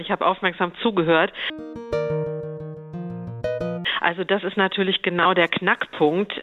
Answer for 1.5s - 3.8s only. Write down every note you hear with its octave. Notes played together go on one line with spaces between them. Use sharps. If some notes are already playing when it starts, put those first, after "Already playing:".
Already playing: D#4
A#3
A#3
D#3 A#4 D5
D#3
D#3
D#3
D#3
D#3
F3
A#2
A#2
A#2 B4 D#5
F3 B4 D#5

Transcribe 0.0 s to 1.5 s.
Ich habe aufmerksam zugehört.